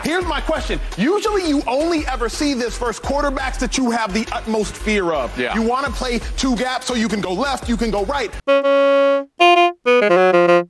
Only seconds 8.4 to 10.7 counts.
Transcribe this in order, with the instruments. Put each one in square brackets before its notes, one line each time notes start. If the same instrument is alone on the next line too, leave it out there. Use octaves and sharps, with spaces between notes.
[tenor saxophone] C#4
C#4
F4
F4
B3
G#3
F3
F#3
F3
F3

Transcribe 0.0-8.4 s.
Here's my question. Usually you only ever see this versus quarterbacks that you have the utmost fear of. Yeah. You want to play two gaps so you can go left, you can go right,